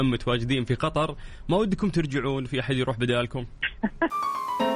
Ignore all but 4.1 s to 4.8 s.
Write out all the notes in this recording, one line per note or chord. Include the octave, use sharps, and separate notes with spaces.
D6
C#6
C6
B5
A3 C4 A#5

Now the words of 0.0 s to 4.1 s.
إم متواجدين في قطر. ما ودكم ترجعون في أحد يروح بدالكم؟